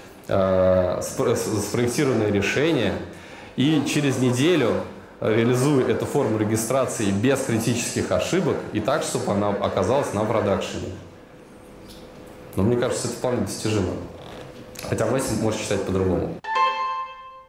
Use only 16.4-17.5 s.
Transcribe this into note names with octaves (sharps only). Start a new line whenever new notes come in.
A5
C5
C5